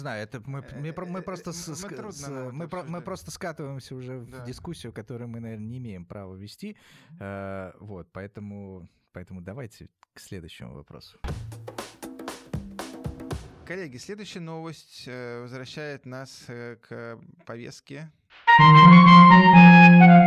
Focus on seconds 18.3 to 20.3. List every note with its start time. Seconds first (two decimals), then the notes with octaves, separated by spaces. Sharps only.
18.47 A#5
18.59 D#3 C6
18.75 C6
18.82 F3
18.91 C#6
19.05 F3 C6
19.30 F#3 A#5
19.53 F3 G#5
20.00 F#5
20.08 F5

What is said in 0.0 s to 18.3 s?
знаю, это мы, мы, мы просто с, мы, с, мы, про, мы просто скатываемся уже да. в дискуссию, которую мы, наверное, не имеем права вести. Э, вот, поэтому, поэтому давайте к следующему вопросу. Коллеги, следующая новость э, возвращает нас э, к повестке